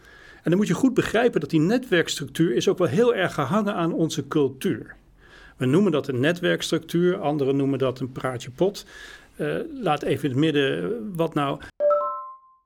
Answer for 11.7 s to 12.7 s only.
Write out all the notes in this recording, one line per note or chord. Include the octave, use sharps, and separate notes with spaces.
D5
E6
C6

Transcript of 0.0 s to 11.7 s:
En dan moet je goed begrijpen dat die netwerkstructuur is ook wel heel erg gehangen aan onze cultuur. We noemen dat een netwerkstructuur, anderen noemen dat een praatje pot. Uh, laat even in het midden wat nou.